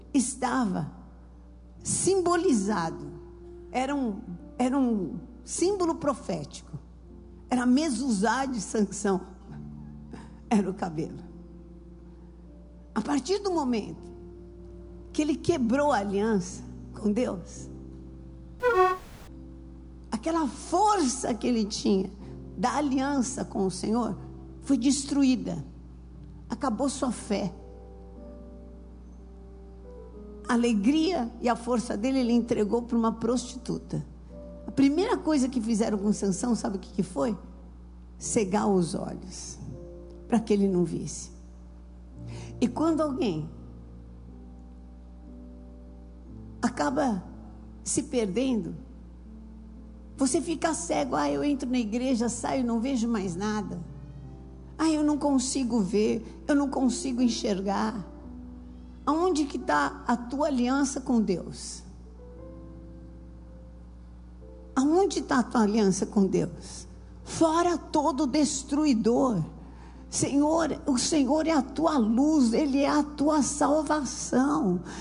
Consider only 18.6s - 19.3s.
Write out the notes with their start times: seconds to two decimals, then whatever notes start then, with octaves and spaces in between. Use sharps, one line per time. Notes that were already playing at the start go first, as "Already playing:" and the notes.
18.63 B4
18.68 A#4
18.73 F#4